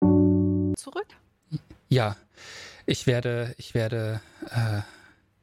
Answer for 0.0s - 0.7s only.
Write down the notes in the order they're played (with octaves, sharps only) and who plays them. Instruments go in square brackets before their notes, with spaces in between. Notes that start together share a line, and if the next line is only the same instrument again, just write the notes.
[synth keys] G2 F#3 D4 F#4